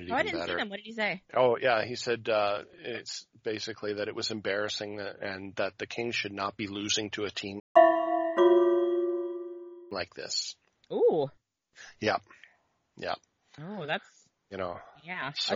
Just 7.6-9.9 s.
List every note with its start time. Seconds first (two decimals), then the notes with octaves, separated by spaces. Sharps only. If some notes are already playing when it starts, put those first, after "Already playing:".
7.76 E4 E5 F5 B5 C#6
8.37 F4 F#4 C#5 D6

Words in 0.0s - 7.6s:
even I didn't better. See them. What did he say? Oh yeah, he said uh, it's basically that it was embarrassing that, and that the Kings should not be losing to a team